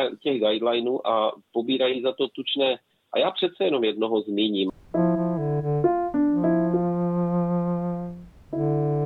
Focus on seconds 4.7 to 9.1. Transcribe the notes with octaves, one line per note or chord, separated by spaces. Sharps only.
F3 E4
F3
D3
D3
F4
D4
F3
E4
F4
D3 E4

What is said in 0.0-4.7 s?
těch guidelinů a pobírají za to tučné a já přece jenom jednoho zmíním.